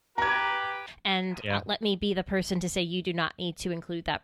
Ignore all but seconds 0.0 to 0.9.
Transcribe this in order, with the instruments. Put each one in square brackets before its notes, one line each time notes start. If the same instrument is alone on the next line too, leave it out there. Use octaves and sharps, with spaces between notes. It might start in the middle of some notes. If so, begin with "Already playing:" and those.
[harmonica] G4 B4 [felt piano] A#5 G#6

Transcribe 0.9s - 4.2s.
And yeah. uh, let me be the person to say you do not need to include that